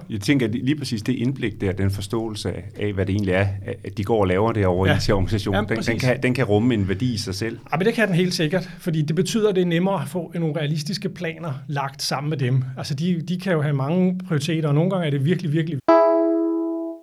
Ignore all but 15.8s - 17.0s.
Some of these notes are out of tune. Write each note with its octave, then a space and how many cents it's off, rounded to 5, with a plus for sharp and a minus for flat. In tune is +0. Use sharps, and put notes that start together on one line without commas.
E4 +5 G#4 +0